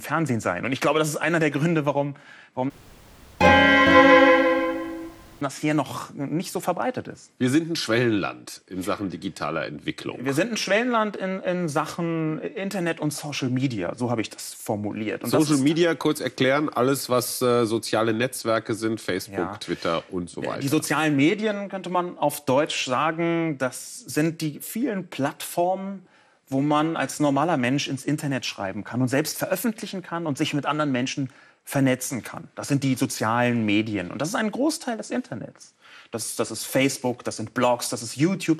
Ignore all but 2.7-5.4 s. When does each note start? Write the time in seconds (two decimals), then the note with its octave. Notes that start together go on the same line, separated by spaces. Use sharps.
3.41 G#3 C#4 C5 D5 G#5
3.86 E4 F5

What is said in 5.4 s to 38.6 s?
das hier noch nicht so verbreitet ist. Wir sind ein Schwellenland in Sachen digitaler Entwicklung. Wir sind ein Schwellenland in, in Sachen Internet und Social Media. So habe ich das formuliert. Und das Social ist- Media, kurz erklären, alles, was äh, soziale Netzwerke sind, Facebook, Ja. Twitter und so weiter. Die sozialen Medien, könnte man auf Deutsch sagen, das sind die vielen Plattformen, wo man als normaler Mensch ins Internet schreiben kann und selbst veröffentlichen kann und sich mit anderen Menschen vernetzen kann. Das sind die sozialen Medien. Und das ist ein Großteil des Internets. Das, das ist Facebook, das sind Blogs, das ist YouTube,